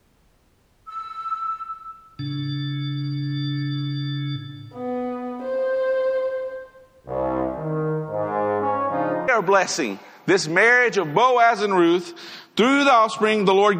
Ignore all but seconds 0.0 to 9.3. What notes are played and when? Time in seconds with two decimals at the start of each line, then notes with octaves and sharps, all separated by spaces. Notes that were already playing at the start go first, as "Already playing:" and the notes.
0.87 E6
2.19 A2 C#3 D4
4.73 B3
5.42 C5
7.07 C2
7.56 D#3
8.09 G#2
8.61 C#4
8.90 C#3 F3 D4 D#4 F4